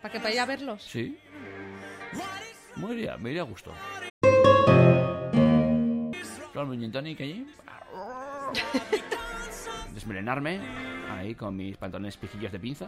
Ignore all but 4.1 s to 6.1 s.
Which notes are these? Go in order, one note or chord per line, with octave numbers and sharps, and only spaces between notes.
C5
C#5
F2 C3 F3 D#5
D#2 D#3 A#3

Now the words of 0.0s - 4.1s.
¿Para que para ir a verlos? Sí. Me iría, me iría a gusto.